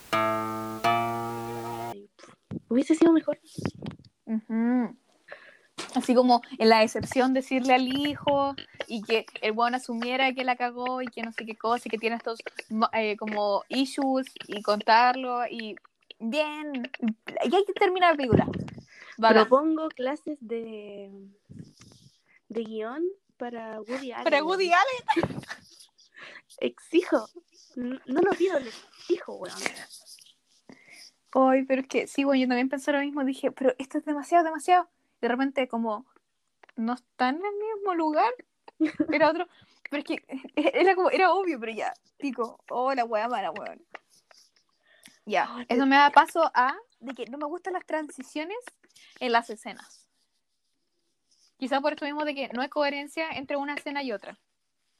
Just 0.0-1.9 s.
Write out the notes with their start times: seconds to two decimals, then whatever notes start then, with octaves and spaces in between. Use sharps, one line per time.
0.13 A2
0.84 A#2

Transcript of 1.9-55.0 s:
Y, pff, hubiese sido mejor. Ujú. Así como en la decepción decirle al hijo y que el weón asumiera que la cagó y que no sé qué cosa y que tiene estos eh, como issues y contarlo y bien. Y ahí termina la película. Propongo clases de, de guion para Woody Allen. Para Woody Allen. Exijo. No lo pido, le exijo, weón. Ay, pero es que sí, bueno, yo también pensé lo mismo. Dije, pero esto es demasiado, demasiado. De repente, como, no está en el mismo lugar. Era otro. Pero es que era como, era obvio, pero ya, pico. Oh, la wea mala, weón. Ya, eso me da paso a de que no me gustan las transiciones en las escenas. Quizá por esto mismo de que no hay coherencia entre una escena y otra.